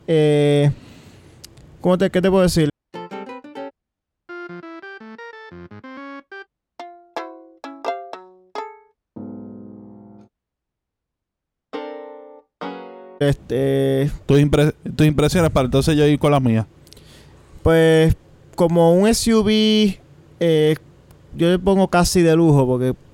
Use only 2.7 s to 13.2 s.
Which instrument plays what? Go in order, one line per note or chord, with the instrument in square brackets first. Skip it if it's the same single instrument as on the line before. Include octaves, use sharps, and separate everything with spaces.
[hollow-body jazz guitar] F3 A4
G3 G#3 C4 A4
C4 B4
D4
C#4 G4 A4
[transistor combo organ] F4
F3
E4
G4
A3
A#4
A4
F2
G#2
C4
C#4
G4
[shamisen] F4
E4 F#4 C5
C#4 E4
G4 C5 F5
F#3
G#4 A4
[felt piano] B1 G#2 B2
[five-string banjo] C4 D4 A4 A#4
F#3 A#3 C#4 G#4 B4